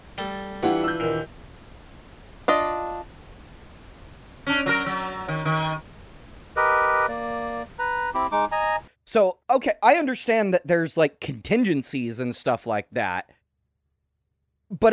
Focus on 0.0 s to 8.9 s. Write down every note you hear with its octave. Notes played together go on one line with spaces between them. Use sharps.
G3 A3 A4
E3 D4 E4 F4 G4 F#5
E6 G6
D#2 A#2
D4 F4 D#5
C#4 D4
F#3 F#4 A#4
F#3
D#3
D#3
G4 A#4 B4 D#5
A#3 D5
B4 A#5
C4 E4 G4
G#3 D#4 D6
D#5 G#5 A#5